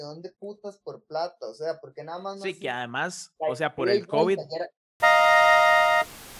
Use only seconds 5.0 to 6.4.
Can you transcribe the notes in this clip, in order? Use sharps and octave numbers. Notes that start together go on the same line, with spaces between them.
D#5 F5 A#5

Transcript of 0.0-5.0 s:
dónde putas por plata, o sea, porque nada más no Sí, que además, o sea, por el COVID, era-